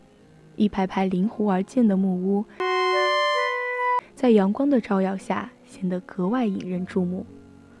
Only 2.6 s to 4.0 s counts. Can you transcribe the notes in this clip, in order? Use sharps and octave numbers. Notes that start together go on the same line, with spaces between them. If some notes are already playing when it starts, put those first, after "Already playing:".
Already playing: F#4 C6
D5
B4
B5